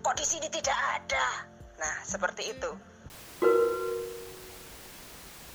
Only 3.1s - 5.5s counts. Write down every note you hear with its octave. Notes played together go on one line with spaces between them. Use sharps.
F#4 A#4 B4